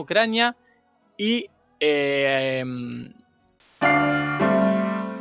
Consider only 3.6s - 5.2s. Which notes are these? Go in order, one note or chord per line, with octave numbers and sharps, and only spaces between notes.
D2 D4 F5 F6 C7
G3 A3 C4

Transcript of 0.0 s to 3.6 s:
Ucrania y eh, em,